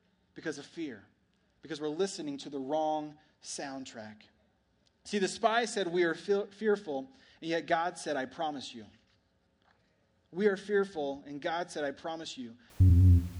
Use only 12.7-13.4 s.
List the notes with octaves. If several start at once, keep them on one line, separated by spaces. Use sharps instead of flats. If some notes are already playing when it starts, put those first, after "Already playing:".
F#2
F2
F#2
F2